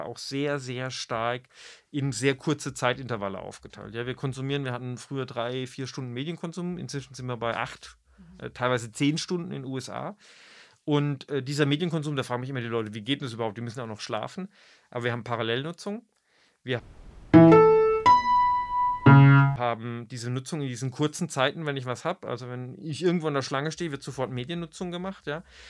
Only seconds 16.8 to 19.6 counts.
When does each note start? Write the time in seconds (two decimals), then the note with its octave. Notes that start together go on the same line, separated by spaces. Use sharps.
17.34 E3
17.52 A4
18.06 B5
19.06 C#3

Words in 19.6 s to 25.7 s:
haben diese Nutzung in diesen kurzen Zeiten, wenn ich was habe. Also wenn ich irgendwo in der Schlange stehe, wird sofort Mediennutzung gemacht. Ja?